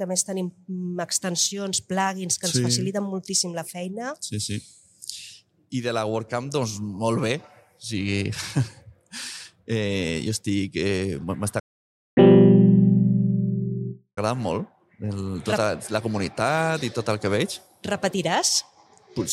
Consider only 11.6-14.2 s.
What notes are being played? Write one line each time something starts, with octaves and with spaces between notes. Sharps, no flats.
B2 F3 G3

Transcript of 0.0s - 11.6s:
a més tenim mm, extensions, plugins que ens Sí. faciliten moltíssim la feina. Sí, sí. I de la WordCamp, doncs, molt bé. O sigui, eh, jo estic... Eh, M'està